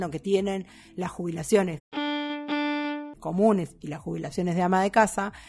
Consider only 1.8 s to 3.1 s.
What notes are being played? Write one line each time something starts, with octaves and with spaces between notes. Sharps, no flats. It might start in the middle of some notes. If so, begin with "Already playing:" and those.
D4
D4